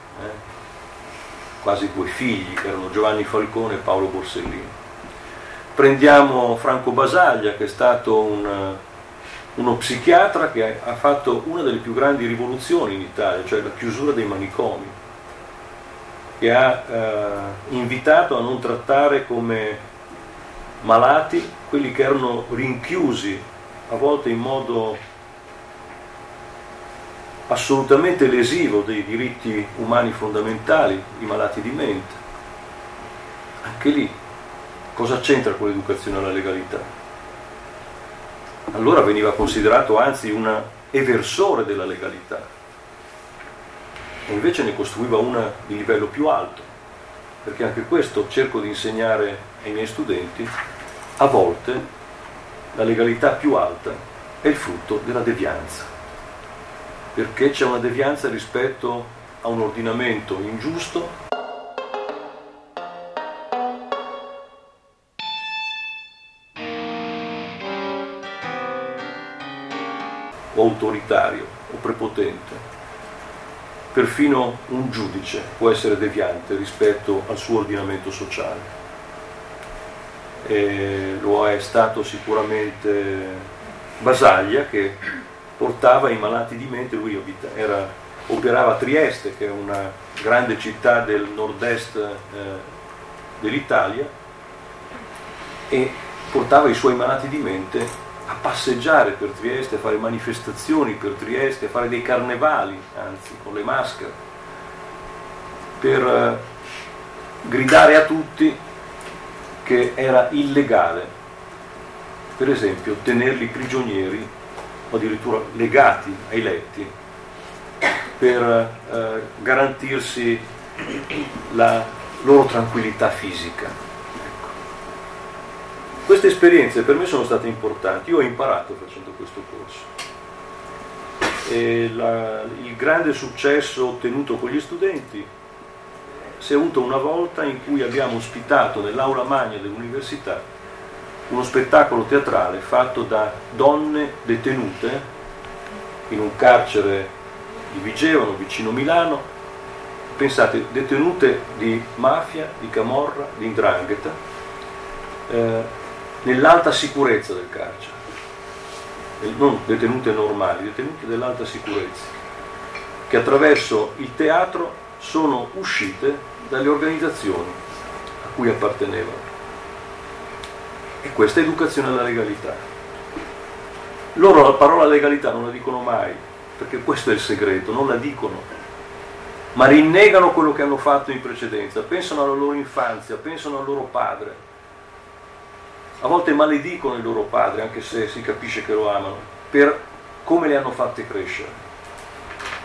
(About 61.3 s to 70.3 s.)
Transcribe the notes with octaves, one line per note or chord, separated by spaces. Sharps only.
F5
C5
G#4
D3
F3
D#4
B3
C#5
A5
F2 A2 A#3 D#4
G3 G#3 C#4 C5
G4 A#4 D5 E5
C3 E3 B3 C4
D4 G4 A#4 C5
C#3 D#5 G5
A#3 C#4 D4 G4 A#4 C#5
G#3